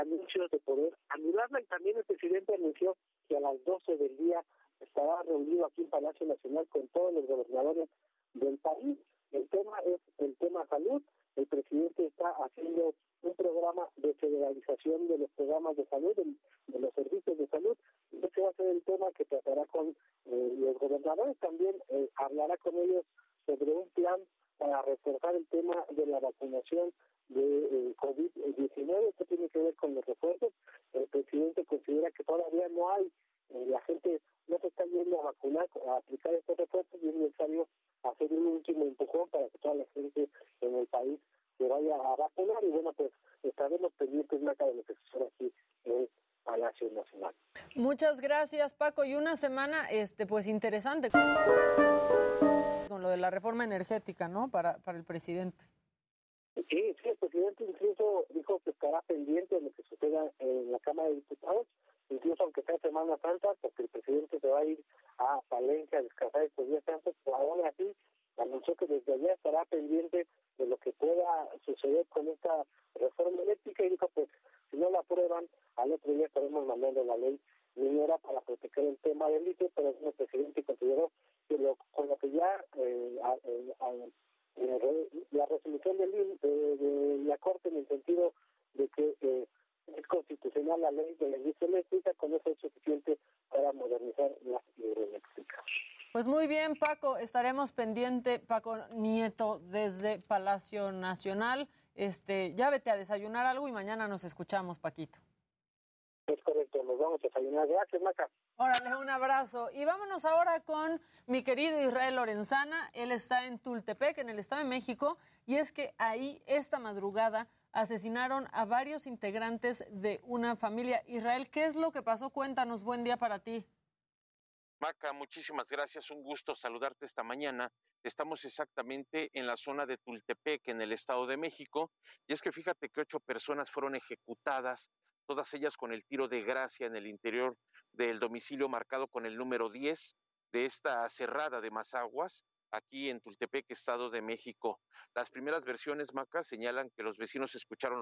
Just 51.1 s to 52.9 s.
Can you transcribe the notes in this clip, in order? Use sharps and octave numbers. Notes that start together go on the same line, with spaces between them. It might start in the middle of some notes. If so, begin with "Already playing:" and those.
D4 F5
D#5
G#4 B4
D5
D4 D5
G#4 B4
D4 D#5